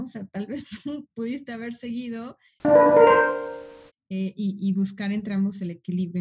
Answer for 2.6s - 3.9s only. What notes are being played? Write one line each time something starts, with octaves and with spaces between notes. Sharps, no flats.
D4
B4
D4
A#4
C5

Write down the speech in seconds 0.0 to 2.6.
O sea, tal vez pudiste haber seguido